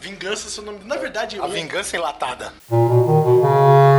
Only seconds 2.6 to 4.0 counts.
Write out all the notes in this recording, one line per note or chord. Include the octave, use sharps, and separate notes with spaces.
A#2
B2
D#3
B2
C#3